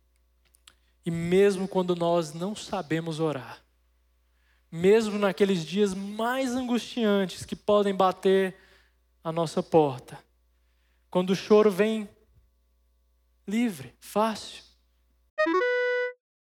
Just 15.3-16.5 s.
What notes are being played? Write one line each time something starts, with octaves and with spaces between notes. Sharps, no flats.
D#5
E4
F#4
B4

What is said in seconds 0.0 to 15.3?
E mesmo quando nós não sabemos orar, mesmo naqueles dias mais angustiantes que podem bater a nossa porta. Quando o choro vem livre, fácil,